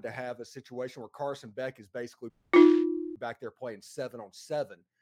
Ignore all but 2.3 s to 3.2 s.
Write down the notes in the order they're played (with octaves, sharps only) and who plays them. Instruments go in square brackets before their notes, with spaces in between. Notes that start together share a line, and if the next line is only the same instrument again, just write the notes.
[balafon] D#4 F4